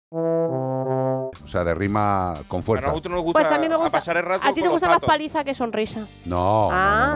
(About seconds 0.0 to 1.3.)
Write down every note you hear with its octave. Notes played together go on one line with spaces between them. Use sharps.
E3
C3
C3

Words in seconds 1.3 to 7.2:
pura, o sea, de rima con fuerza. A nosotros nos gusta Pues a mí me gusta. pasar el rato a ti te gusta más paliza que sonrisa. No, Ah.